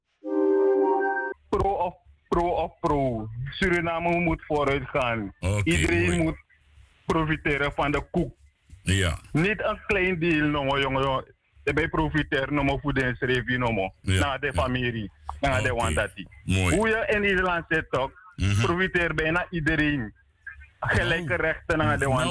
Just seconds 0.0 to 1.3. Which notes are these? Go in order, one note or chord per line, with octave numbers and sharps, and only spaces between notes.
D4 D#4 G4 C5
F4 F#4 G5 A#5
G6
G6